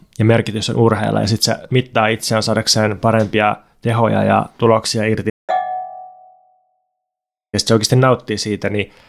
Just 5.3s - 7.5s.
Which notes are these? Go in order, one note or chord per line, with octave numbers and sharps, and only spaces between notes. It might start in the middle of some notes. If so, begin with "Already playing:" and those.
D#5 E5 F#5 G5 D6